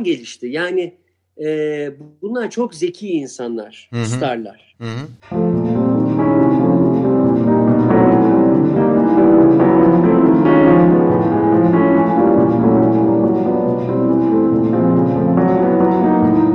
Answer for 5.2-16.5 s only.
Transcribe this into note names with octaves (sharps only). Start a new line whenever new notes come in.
F3 A3
A#2
G3 C4
D#3
G#3 C#4 E4
C3
F3 A3 C#4 E4
C3
E3 G3 C4
A#2
G3 A#3 D#4
B2
F#3 A3 C4 E4
E3
G3 C4
D3
G3 A#3 D#4
E3
G3 B3 E4
C#3
F#3 B3 E4
F3
A3 C4 E4
D#3
G#3 C#4 F4
F3
G#3 B3
A2
E3 G#3
F3
A3 C#4 E4
E3
G3 A#3 C#4 F4
A#2
F#3 A3 C#4 E4
E3
G3 A#3 D4
F#3
B3 D4 F4
B2
G3 C4 E4
E3
A3 C4
A#2
F3 G#3 C4 F4
C#3
F3 A3 C4
F#3
B3 E4
F#3
A#3 D#4
A2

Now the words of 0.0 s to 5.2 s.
gelişti. Yani e, bunlar çok zeki insanlar, Hı hı. starlar. Hı hı.